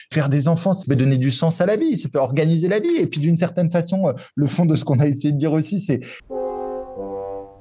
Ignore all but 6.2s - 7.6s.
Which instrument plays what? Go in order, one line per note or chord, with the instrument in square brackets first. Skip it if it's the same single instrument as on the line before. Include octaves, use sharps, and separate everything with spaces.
[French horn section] C4 F#4 G#4 C5
G2 B4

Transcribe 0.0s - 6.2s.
Faire des enfants, ça peut donner du sens à la vie, ça peut organiser la vie. Et puis d'une certaine façon, euh, le fond de ce qu'on a essayé de dire aussi, c'est